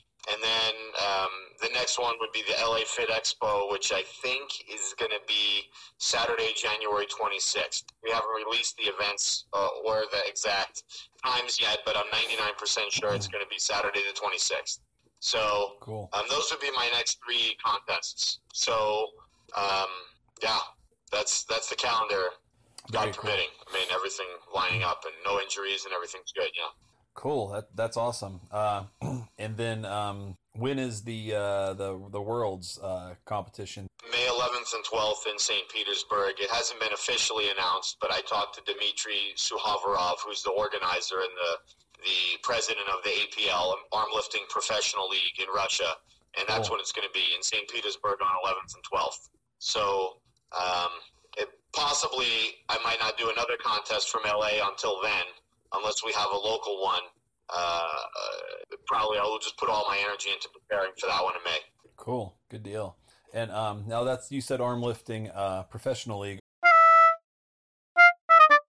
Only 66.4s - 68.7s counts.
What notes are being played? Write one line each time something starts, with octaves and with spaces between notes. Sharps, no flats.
F5
E5
F5
E5
D#5
D5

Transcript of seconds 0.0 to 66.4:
And then um, the next one would be the LA Fit Expo, which I think is going to be Saturday, January 26th. We haven't released the events uh, or the exact times yet, but I'm 99% sure it's going to be Saturday the 26th. So Cool. um, those would be my next three contests. So um, yeah, that's that's the calendar. Very God cool. permitting. I mean, everything lining up and no injuries and everything's good. Yeah. Cool. That that's awesome. Uh, and then um, when is the uh, the the world's uh, competition? May 11th and 12th in St. Petersburg. It hasn't been officially announced, but I talked to Dmitry Suhavarov, who's the organizer and the the president of the APL, Arm Lifting Professional League in Russia, and that's when it's going to be in St. Petersburg on 11th and 12th. So um, it, possibly I might not do another contest from LA until then, unless we have a local one. Uh, uh, probably I'll just put all my energy into preparing for that one in May. Cool. Good deal. And um, now that's you said arm lifting uh, professional league.